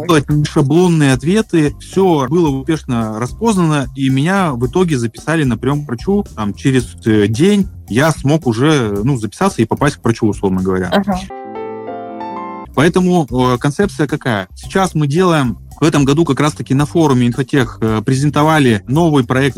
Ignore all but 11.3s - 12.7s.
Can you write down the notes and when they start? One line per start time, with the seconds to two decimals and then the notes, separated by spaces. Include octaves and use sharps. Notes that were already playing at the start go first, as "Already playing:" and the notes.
Already playing: C4 G4
11.44 A2
11.55 A4
11.65 A2
11.87 C4 F5
12.09 A2
12.20 A5
12.30 G3
12.36 C6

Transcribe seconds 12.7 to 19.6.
Поэтому э, концепция какая? Сейчас мы делаем в этом году как раз-таки на форуме Инфотех э, презентовали новый проект.